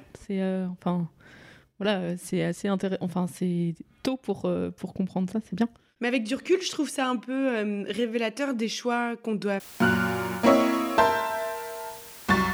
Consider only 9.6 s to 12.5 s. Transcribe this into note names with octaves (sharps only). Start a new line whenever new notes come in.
F#2 A#2 F6 F#6
A#3 C4 E4 C#5 D#5
A#4 E5 A5 C6 G6
C2 F#2 C#6 A6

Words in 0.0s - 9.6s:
C'est euh, enfin voilà euh, c'est assez intéressant enfin c'est tôt pour euh, pour comprendre ça c'est bien. Mais avec du recul, je trouve ça un peu euh, révélateur des choix qu'on doit